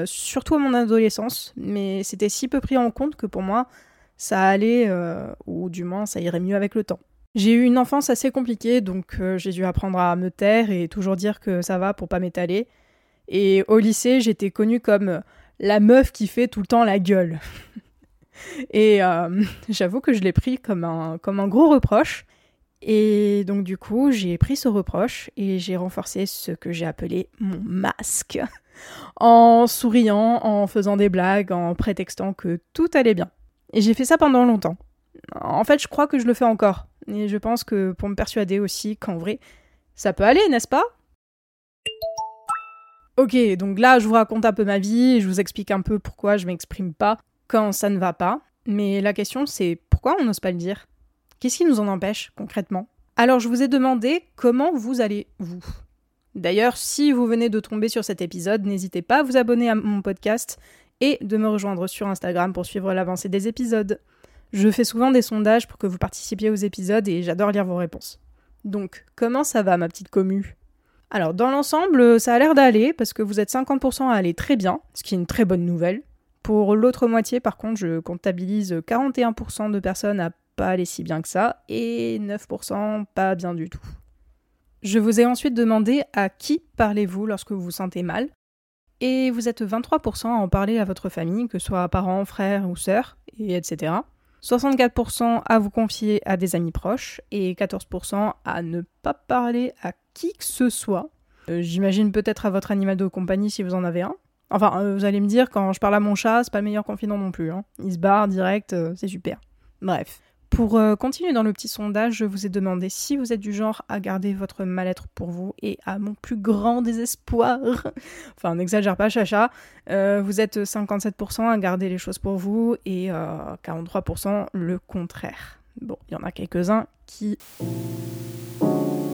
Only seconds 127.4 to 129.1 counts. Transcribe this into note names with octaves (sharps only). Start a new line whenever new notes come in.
C2 A#2 F3
D3 F3 G#3 C#4 F#4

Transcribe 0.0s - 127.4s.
surtout à mon adolescence, mais c'était si peu pris en compte que pour moi, ça allait, euh, ou du moins ça irait mieux avec le temps. J'ai eu une enfance assez compliquée, donc euh, j'ai dû apprendre à me taire et toujours dire que ça va pour pas m'étaler. Et au lycée, j'étais connue comme la meuf qui fait tout le temps la gueule. Et euh, j'avoue que je l'ai pris comme un, comme un gros reproche. Et donc du coup, j'ai pris ce reproche et j'ai renforcé ce que j'ai appelé mon masque. En souriant, en faisant des blagues, en prétextant que tout allait bien. Et j'ai fait ça pendant longtemps. En fait, je crois que je le fais encore. Et je pense que pour me persuader aussi qu'en vrai, ça peut aller, n'est-ce pas? Ok, donc là, je vous raconte un peu ma vie, je vous explique un peu pourquoi je m'exprime pas quand ça ne va pas. Mais la question c'est pourquoi on n'ose pas le dire? Qu'est-ce qui nous en empêche concrètement? Alors je vous ai demandé comment vous allez vous. D'ailleurs, si vous venez de tomber sur cet épisode, n'hésitez pas à vous abonner à mon podcast et de me rejoindre sur Instagram pour suivre l'avancée des épisodes. Je fais souvent des sondages pour que vous participiez aux épisodes et j'adore lire vos réponses. Donc, comment ça va ma petite commu? Alors, dans l'ensemble, ça a l'air d'aller parce que vous êtes 50% à aller très bien, ce qui est une très bonne nouvelle. Pour l'autre moitié, par contre, je comptabilise 41% de personnes à pas aller si bien que ça et 9% pas bien du tout. Je vous ai ensuite demandé à qui parlez-vous lorsque vous vous sentez mal et vous êtes 23% à en parler à votre famille, que ce soit parents, frères ou sœurs, et etc. 64% à vous confier à des amis proches et 14% à ne pas parler à qui que ce soit. Euh, j'imagine peut-être à votre animal de compagnie si vous en avez un. Enfin, euh, vous allez me dire, quand je parle à mon chat, c'est pas le meilleur confident non plus. Hein. Il se barre direct, euh, c'est super. Bref. Pour euh, continuer dans le petit sondage, je vous ai demandé si vous êtes du genre à garder votre mal-être pour vous et à mon plus grand désespoir, enfin n'exagère pas chacha, vous êtes 57% à garder les choses pour vous et 43% le contraire. Bon, il y en a quelques-uns qui